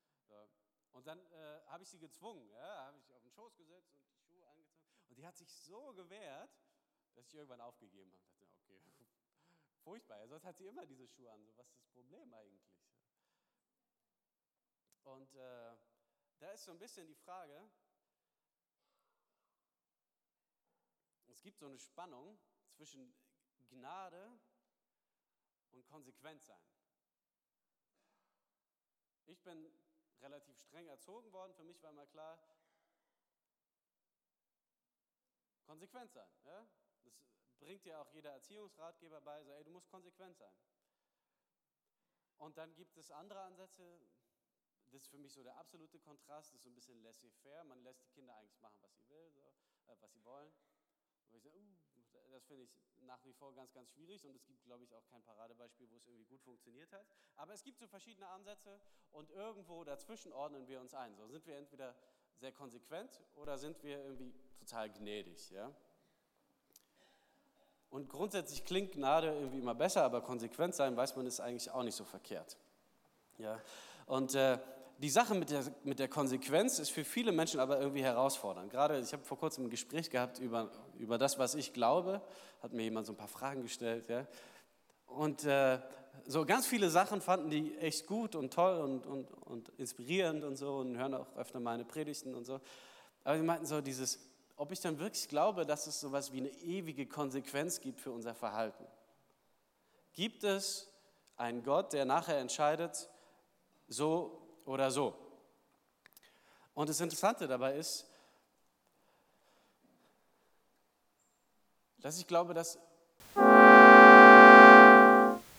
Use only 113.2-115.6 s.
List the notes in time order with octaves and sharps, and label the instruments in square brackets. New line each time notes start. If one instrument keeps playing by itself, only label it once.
[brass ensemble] A3 B3 C#4 F4 G4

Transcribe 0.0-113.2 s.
So. Und dann äh, habe ich sie gezwungen, ja, habe ich auf den Schoß gesetzt und die Schuhe angezogen. Und die hat sich so gewehrt, dass ich irgendwann aufgegeben habe. Ich dachte, okay, furchtbar. sonst hat sie immer diese Schuhe an. So, was ist das Problem eigentlich? Und äh, da ist so ein bisschen die Frage, es gibt so eine Spannung zwischen Gnade und Konsequenz sein. Ich bin relativ streng erzogen worden. Für mich war immer klar, konsequent sein. Ja? Das bringt ja auch jeder Erziehungsratgeber bei, so, ey, du musst konsequent sein. Und dann gibt es andere Ansätze, das ist für mich so der absolute Kontrast, das ist so ein bisschen laissez-faire, man lässt die Kinder eigentlich machen, was sie will, so, äh, was sie wollen. Sage, uh, das finde ich nach wie vor ganz, ganz schwierig und es gibt, glaube ich, auch kein Paradebeispiel, wo es irgendwie gut funktioniert hat. Aber es gibt so verschiedene Ansätze und irgendwo dazwischen ordnen wir uns ein. So sind wir entweder sehr konsequent oder sind wir irgendwie total gnädig. Ja? Und grundsätzlich klingt Gnade irgendwie immer besser, aber konsequent sein, weiß man, ist eigentlich auch nicht so verkehrt. Ja? Und äh, die Sache mit der, mit der Konsequenz ist für viele Menschen aber irgendwie herausfordernd. Gerade, ich habe vor kurzem ein Gespräch gehabt über, über das, was ich glaube, hat mir jemand so ein paar Fragen gestellt. Ja? Und äh, so ganz viele Sachen fanden die echt gut und toll und, und, und inspirierend und so und hören auch öfter meine Predigten und so. Aber sie meinten so dieses, ob ich dann wirklich glaube, dass es so etwas wie eine ewige Konsequenz gibt für unser Verhalten. Gibt es einen Gott, der nachher entscheidet, so oder so. Und das Interessante dabei ist, dass ich glaube, dass,